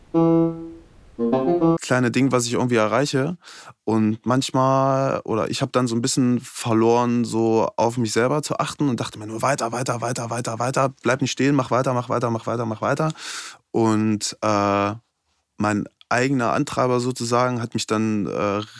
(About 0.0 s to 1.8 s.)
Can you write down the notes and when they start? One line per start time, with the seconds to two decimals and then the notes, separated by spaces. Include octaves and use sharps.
0.14 E3
1.19 A#2
1.32 C3
1.46 F3
1.61 E3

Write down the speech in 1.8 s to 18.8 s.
kleine Ding, was ich irgendwie erreiche. Und manchmal, oder ich habe dann so ein bisschen verloren, so auf mich selber zu achten und dachte mir nur weiter, weiter, weiter, weiter, weiter, bleib nicht stehen, mach weiter, mach weiter, mach weiter, mach weiter. Und äh, mein eigener Antreiber sozusagen hat mich dann äh,